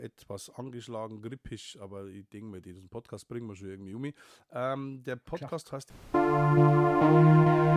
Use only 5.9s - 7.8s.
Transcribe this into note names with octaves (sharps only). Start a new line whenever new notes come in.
D3 F4
D3
D#3
D#3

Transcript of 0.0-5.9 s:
etwas angeschlagen, grippisch, aber ich denke mal, diesen Podcast bringen wir schon irgendwie um. Ähm, der Podcast heißt